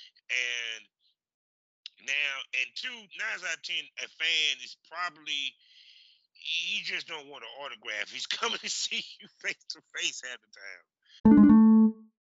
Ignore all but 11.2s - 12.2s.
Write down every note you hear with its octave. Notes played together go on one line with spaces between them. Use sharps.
A3
D4
G#3
D4
A3